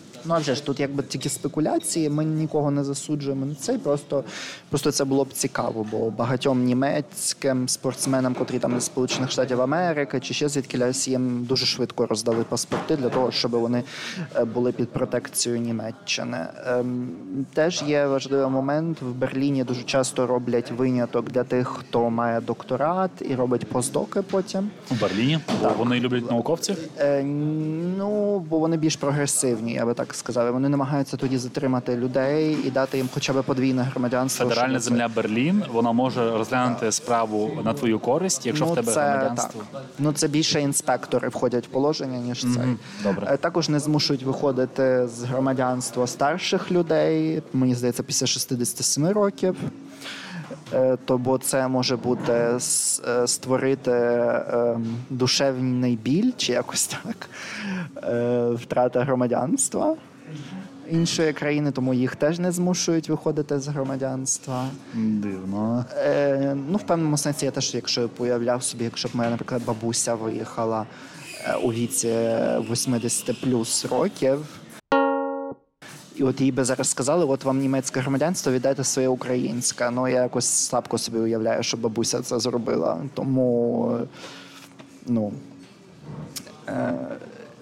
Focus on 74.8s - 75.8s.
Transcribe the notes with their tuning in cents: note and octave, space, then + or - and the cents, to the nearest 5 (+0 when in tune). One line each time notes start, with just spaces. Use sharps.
C#4 -20 A#4 +0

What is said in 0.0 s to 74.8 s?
Ну а вже ж тут якби тільки спекуляції, ми нікого не засуджуємо на це. Просто просто це було б цікаво, бо багатьом німецьким спортсменам, котрі там із Сполучених Штатів Америки чи ще звідки їм дуже швидко роздали паспорти для того, щоб вони е, були під протекцією Німеччини. Ем, теж є важливий момент в Берліні. Дуже часто роблять виняток для тих, хто має докторат і робить постдоки потім. У Берліні бо вони люблять науковців? Е, Ну бо вони більш прогресивні, я би так сказав. Вони намагаються тоді затримати людей і дати їм хоча б подвійне громадянство. Федеральна земля Берлін вона може розглянути справу на твою користь, якщо ну, в тебе це, громадянство. Так. Ну це більше інспектори входять в положення ніж mm-hmm. цей. Добре. Е, також не змушують виходити з громадянства старших людей. Мені здається, після 67 років. Е, то бо це може бути е, створити ем, душевний біль чи якось так, е, втрата громадянства іншої країни, тому їх теж не змушують виходити з громадянства. Дивно. Е, Ну, в певному сенсі я теж, якщо я уявляв собі, якщо б моя, наприклад, бабуся виїхала у віці 80 плюс років.